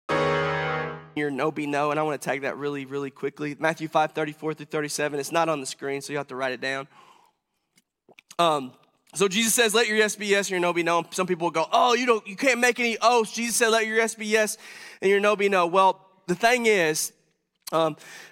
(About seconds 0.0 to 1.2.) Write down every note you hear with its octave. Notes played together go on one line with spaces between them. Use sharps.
E2 D#3 E3 G#4 C#5 D#6